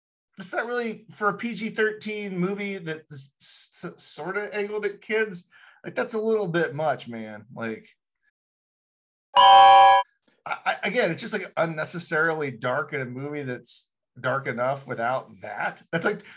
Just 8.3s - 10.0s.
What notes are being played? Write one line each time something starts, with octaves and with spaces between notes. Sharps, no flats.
C#5 G5 B5 C6 G7